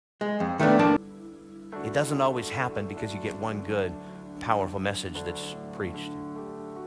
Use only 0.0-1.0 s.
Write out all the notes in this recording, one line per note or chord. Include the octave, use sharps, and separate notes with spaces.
G#3
F2
D#3 A3 B3 D4
A2 F3 A#3 D4 A5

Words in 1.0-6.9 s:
It doesn't always happen because you get one good, powerful message that's preached.